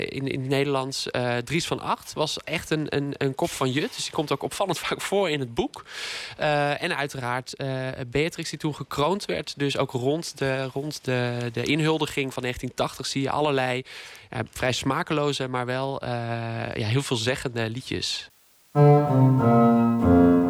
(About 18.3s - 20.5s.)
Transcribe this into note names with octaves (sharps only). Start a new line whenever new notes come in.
D3
C3
A#2
F2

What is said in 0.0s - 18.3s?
in, in het Nederlands. Eh, Dries van Acht was echt een, een, een kop van jut. Dus die komt ook opvallend vaak voor in het boek. En uiteraard Beatrix die toen gekroond werd. Dus ook rond de, rond de, de inhuldiging van 1980 zie je allerlei vrij smakeloze, maar wel ja, heel veelzeggende liedjes.